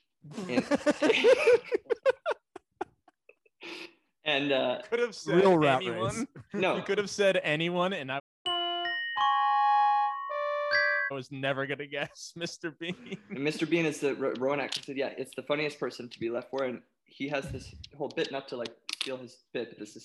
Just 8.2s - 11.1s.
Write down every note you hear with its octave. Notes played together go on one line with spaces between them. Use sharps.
F4 F#7
A#6
G#5 C6 C#6
D5
G6 G#6 B6